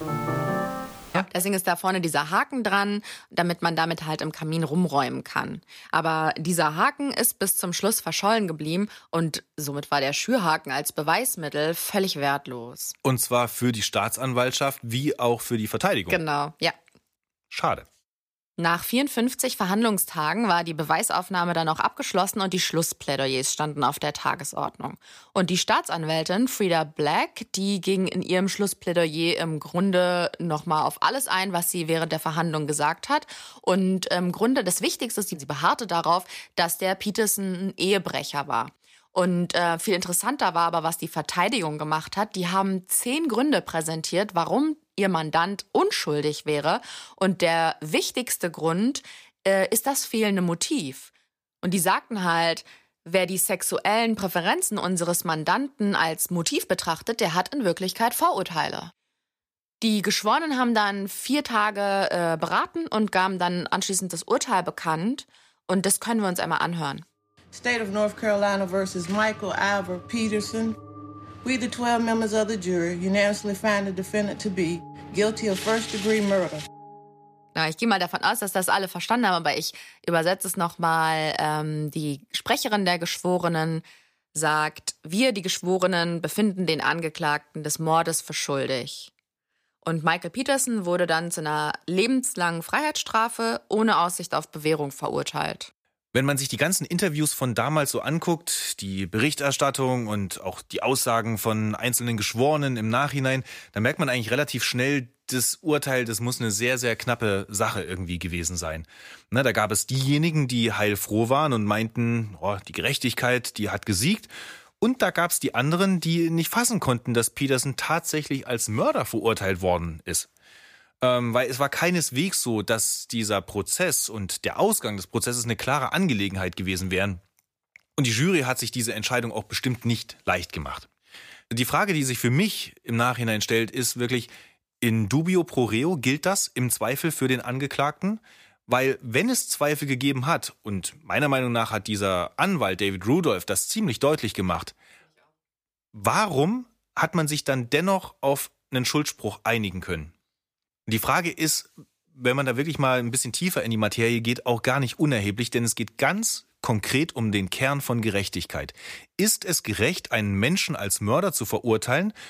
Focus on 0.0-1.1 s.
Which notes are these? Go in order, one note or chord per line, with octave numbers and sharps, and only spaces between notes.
D#3
A#2 D3 A4
C3 D#3 D5
F#3 A3 C4